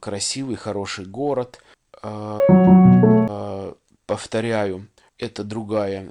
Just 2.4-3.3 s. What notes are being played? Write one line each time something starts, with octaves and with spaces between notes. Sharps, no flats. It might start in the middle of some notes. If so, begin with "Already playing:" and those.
Already playing: C#5
F#3
F#3
B2
A3